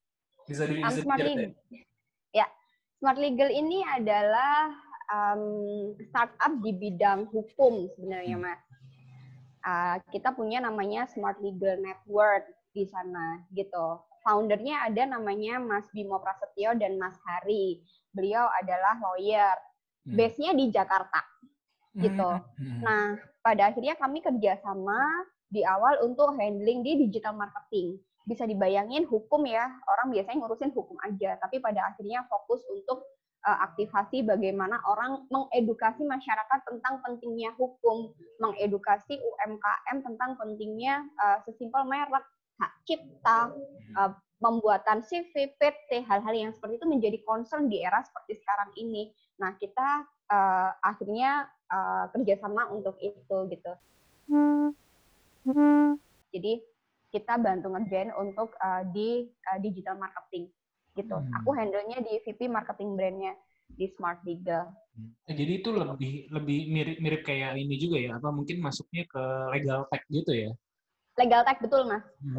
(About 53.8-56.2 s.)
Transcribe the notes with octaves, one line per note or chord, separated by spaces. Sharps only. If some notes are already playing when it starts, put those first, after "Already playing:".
D4
C4
D4